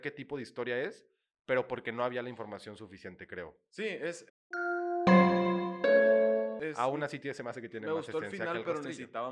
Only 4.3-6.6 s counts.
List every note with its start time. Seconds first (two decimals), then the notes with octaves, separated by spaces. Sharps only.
4.53 F4 F6
5.07 F#3 C5 B5 G#6
5.84 A3 C#5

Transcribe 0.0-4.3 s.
qué tipo de historia es, pero porque no había la información suficiente, creo. Sí, es...